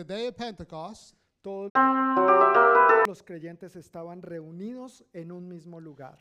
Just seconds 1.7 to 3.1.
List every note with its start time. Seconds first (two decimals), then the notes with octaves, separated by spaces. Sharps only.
1.75 C4
2.17 F#3
2.28 G4
2.41 E5
2.54 A#3
2.75 B4
2.89 A4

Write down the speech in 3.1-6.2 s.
los creyentes estaban reunidos en un mismo lugar.